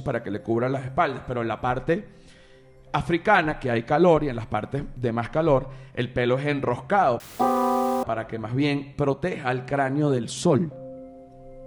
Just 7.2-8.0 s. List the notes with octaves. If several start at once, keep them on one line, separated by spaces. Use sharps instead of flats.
B3 G4 B4 C5